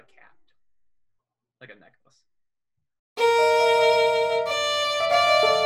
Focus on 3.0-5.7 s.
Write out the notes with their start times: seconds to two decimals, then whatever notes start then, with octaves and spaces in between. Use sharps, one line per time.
3.18 A4 A#4
3.39 D#5
3.60 E5
3.78 D#5
3.82 E5
4.30 E5
4.47 D5
5.00 E5
5.11 D5 F5
5.27 D#5
5.43 A4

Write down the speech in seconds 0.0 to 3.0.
a cat, like a necklace.